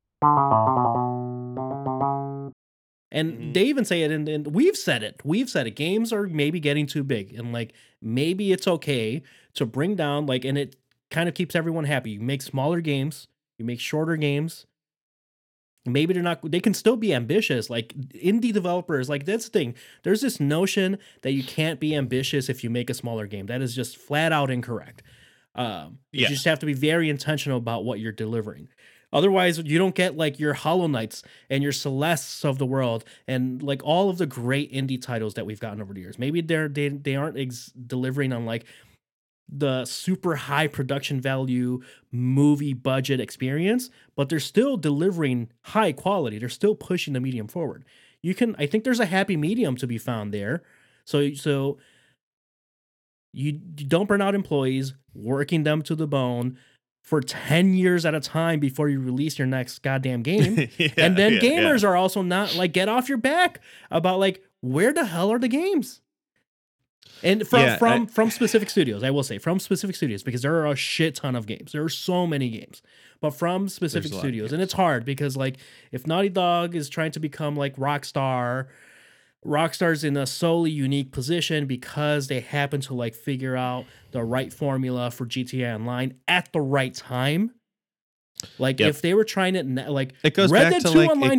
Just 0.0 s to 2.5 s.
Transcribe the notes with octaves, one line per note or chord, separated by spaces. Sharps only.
D3
C#3
A2
C3
B2
A#2
B2
C3
C#3
C3
C#3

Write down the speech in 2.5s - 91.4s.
And Mhm. they even say it, and, and we've said it. We've said it. Games are maybe getting too big, and like maybe it's okay to bring down like, and it kind of keeps everyone happy. You make smaller games, you make shorter games. Maybe they're not. They can still be ambitious. Like indie developers, like that's the thing. There's this notion that you can't be ambitious if you make a smaller game. That is just flat out incorrect. Um, Yeah. You just have to be very intentional about what you're delivering. Otherwise, you don't get like your Hollow Knights and your Celestes of the world and like all of the great indie titles that we've gotten over the years. Maybe they're they they aren't ex- delivering on like the super high production value movie budget experience, but they're still delivering high quality. They're still pushing the medium forward. You can I think there's a happy medium to be found there. So so you, you don't burn out employees, working them to the bone for 10 years at a time before you release your next goddamn game. Yeah, and then yeah, gamers are also not like get off your back about like where the hell are the games? And from Yeah, from I- from specific studios, I will say from specific studios because there are a shit ton of games. There are so many games, but from specific There's a lot of studios, and it's hard because like if Naughty Dog is trying to become like Rockstar, Rockstar's in a solely unique position because they happen to like figure out the right formula for GTA Online at the right time. Like Yep. if they were trying to like It goes Red back Dead to 2 like Online